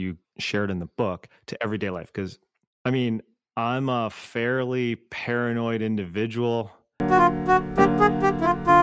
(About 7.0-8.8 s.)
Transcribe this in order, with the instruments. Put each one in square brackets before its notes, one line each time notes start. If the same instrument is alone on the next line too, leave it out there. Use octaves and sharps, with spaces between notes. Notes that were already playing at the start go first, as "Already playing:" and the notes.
Already playing: [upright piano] D3 F#3 A#3
[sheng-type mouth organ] F#4
F4
F#4
[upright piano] D3 F#3 A#3 [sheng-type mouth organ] G4
[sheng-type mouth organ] G#4
G4
E4
F4
[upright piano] D3 [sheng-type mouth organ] F4